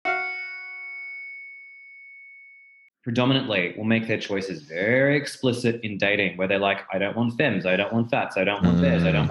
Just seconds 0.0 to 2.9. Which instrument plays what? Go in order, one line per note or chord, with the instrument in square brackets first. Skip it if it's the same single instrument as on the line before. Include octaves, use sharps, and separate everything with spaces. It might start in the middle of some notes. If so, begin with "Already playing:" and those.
[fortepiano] F#4 F5 [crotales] C#7